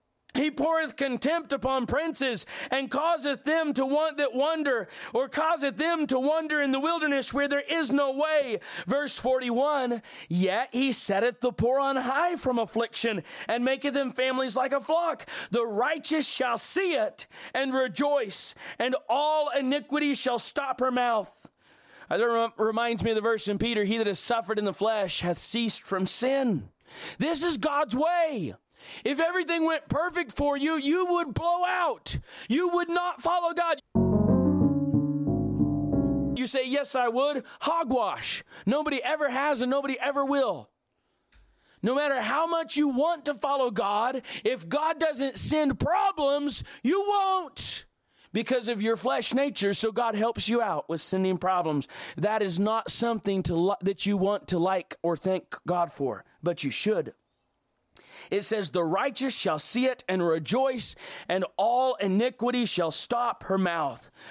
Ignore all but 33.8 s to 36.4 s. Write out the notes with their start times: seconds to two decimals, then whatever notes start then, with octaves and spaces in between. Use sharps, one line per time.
33.95 F#1 F#3
34.12 G#3
34.28 F#2 C4
34.45 D4
34.61 D3 C#4
34.93 D3
35.27 G#1
35.59 D3
35.92 C2 C#4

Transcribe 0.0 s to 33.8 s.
He poureth contempt upon princes and causeth them to want that wonder or causeth them to wander in the wilderness where there is no way. Verse 41, yet he setteth the poor on high from affliction and maketh them families like a flock. The righteous shall see it and rejoice and all iniquity shall stop her mouth. Uh, that reminds me of the verse in Peter, he that has suffered in the flesh hath ceased from sin. This is God's way. If everything went perfect for you, you would blow out. You would not follow God.